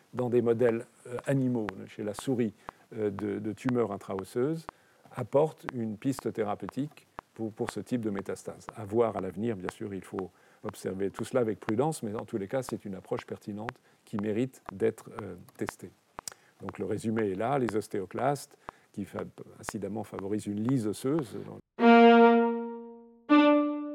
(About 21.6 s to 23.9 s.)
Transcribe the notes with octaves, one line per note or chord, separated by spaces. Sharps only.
A#3
D4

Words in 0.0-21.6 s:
dans des modèles euh, animaux chez la souris de, tumeurs intraosseuses, apporte une piste thérapeutique pour, pour, ce type de métastase. À voir à l'avenir, bien sûr, il faut observer tout cela avec prudence, mais en tous les cas, c'est une approche pertinente qui mérite d'être testée. Donc le résumé est là, les ostéoclastes, qui incidemment favorise une lise osseuse,